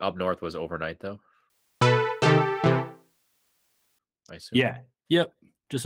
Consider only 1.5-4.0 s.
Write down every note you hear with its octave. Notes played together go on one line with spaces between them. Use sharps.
B2 A4 B4
C3 D#3 G4 A4
C3 E3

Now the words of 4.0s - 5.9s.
i assume Yeah. Yep. Just